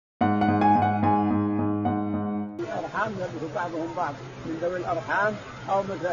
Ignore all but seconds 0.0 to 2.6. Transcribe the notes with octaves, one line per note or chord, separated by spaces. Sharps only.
G#2 F#5
F#5
G#2
G#5
G#2
F#5
G#2 G#5
G#2
G#2
G#2 F#5
G#2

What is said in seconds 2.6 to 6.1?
الأرحام يرث بعضهم بعض. من ذوي الأرحام أو مثل